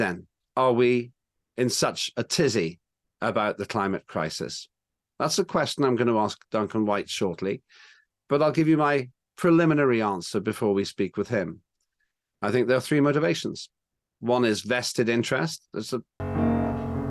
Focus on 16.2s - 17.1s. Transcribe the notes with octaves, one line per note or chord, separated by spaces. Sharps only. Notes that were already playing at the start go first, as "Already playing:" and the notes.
Already playing: F#1
F#2 D#3 A#3
F1
C#3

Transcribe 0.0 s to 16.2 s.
then are we in such a tizzy about the climate crisis? That's a question I'm going to ask Duncan White shortly, but I'll give you my preliminary answer before we speak with him. I think there are three motivations. One is vested interest. There's a